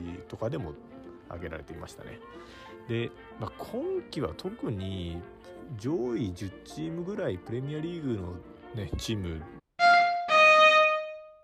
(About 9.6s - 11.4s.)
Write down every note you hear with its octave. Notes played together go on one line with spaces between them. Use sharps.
F5
D#5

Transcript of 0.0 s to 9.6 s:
とかでも挙げられていましたね。で、まあ、今季は特に 上位10チームぐらいプレミアリーグの、ね、チーム